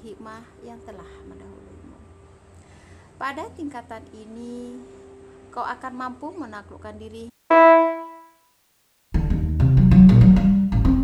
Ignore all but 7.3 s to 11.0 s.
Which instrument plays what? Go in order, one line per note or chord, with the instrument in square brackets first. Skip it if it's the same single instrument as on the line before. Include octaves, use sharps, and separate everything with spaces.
[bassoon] E4
[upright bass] D3
D#2
C3
F#3
F#3
A#1
F#3
G3
A1
C4